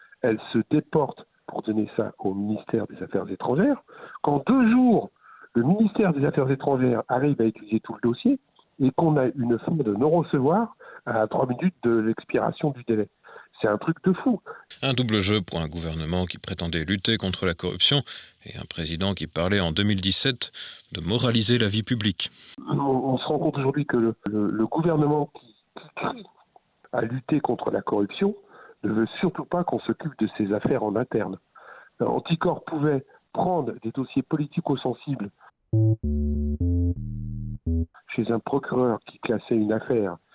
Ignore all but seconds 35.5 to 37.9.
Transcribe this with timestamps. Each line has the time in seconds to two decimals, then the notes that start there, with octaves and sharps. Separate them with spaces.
35.73 A2
36.03 D2
36.35 D2
36.60 F2
36.96 D#1
37.66 E2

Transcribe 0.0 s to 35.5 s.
elle se déporte pour donner ça au ministère des Affaires étrangères, qu'en deux jours, le ministère des Affaires étrangères arrive à étudier tout le dossier et qu'on a une fin de non-recevoir à trois minutes de l'expiration du délai. C'est un truc de fou. Un double jeu pour un gouvernement qui prétendait lutter contre la corruption et un président qui parlait en 2017 de moraliser la vie publique. On, se rend compte aujourd'hui que le, le, gouvernement qui, qui crie à lutter contre la corruption ne veut surtout pas qu'on s'occupe de ses affaires en interne. Anticor pouvait prendre des dossiers politico-sensibles